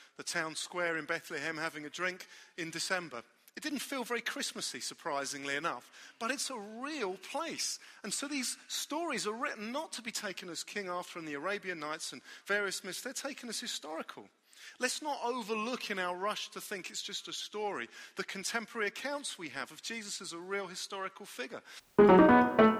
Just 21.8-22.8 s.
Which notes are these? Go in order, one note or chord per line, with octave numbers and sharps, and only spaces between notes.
G#3
F#3
D#4
B3
A3